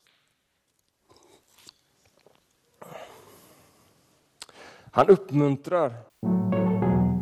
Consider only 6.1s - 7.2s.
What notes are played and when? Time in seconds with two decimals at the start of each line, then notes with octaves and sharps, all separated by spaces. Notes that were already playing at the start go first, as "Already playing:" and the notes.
6.23 A2 F#3 A3
6.52 A2 F#3 A3 C#5
6.67 A4
6.82 E2 B2 F#3 G#4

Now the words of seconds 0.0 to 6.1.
Han uppmuntrar